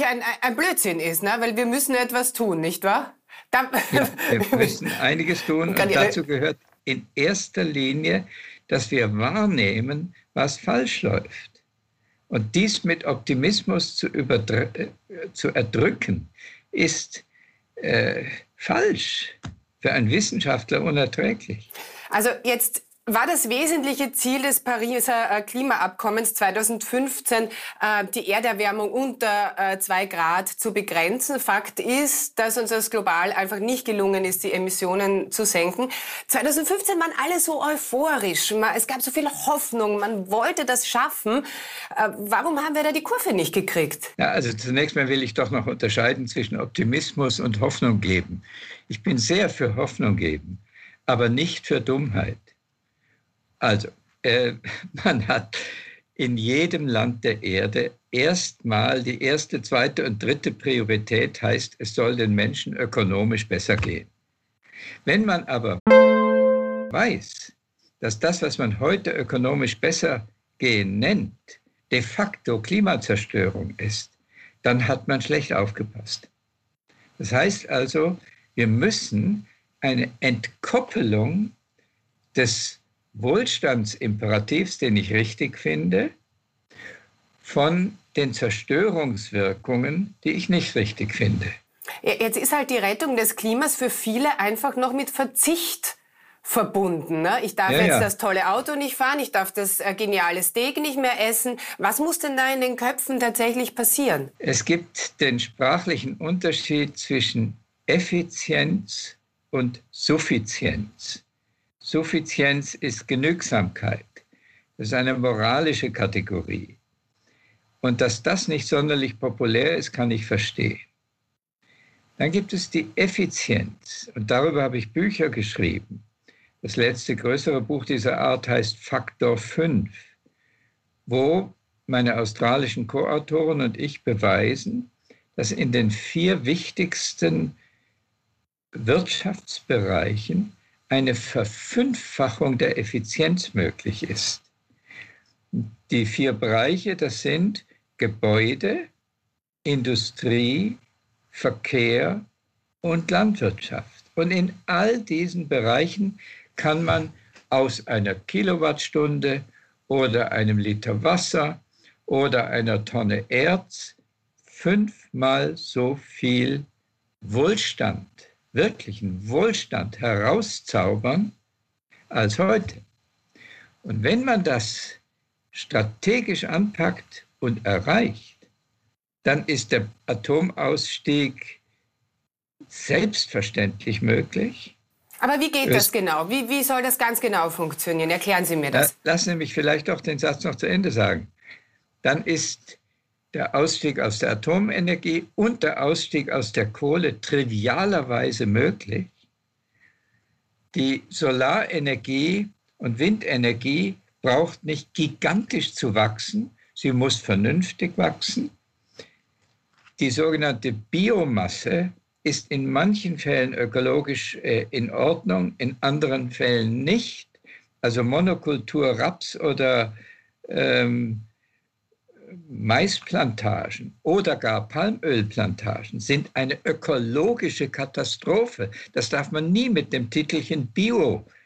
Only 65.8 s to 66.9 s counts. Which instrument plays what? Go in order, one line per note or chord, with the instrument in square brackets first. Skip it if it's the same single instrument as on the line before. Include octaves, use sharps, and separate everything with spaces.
[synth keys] A3 C5